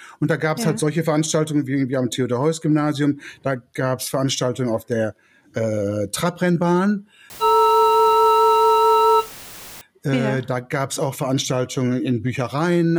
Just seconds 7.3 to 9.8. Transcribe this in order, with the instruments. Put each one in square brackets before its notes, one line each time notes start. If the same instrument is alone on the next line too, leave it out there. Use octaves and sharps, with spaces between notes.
[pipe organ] A4 A#5 E6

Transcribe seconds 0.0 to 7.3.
und da gab es Ja. halt solche Veranstaltungen wie, wie am Theodor-Heuss-Gymnasium. Da gab es Veranstaltungen auf der äh, Trabrennbahn.